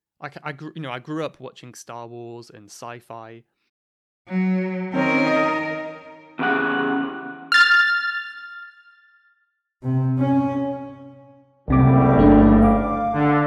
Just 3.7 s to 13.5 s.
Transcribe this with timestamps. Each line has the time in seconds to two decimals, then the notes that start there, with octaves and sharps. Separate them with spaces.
4.28 F#3
4.93 D#3 C4 C#4 A#4
5.26 D#5
6.39 E2 C#3 G4 F#5
7.52 F6 A6
9.83 C3
10.19 C#4
11.68 F#1 C2 A2 C3 G3 D6
12.17 G1 A3 D4
12.62 F5 D6
13.13 D3